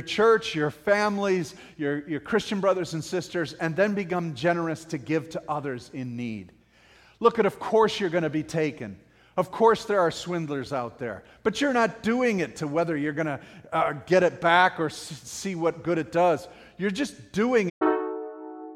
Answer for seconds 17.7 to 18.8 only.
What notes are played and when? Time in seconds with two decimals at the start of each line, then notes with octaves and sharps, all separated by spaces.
17.81 D#4 F#4 A4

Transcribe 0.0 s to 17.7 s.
church, your families, your, your Christian brothers and sisters, and then become generous to give to others in need. Look at, of course, you're going to be taken. Of course, there are swindlers out there, but you're not doing it to whether you're going to uh, get it back or see what good it does. You're just doing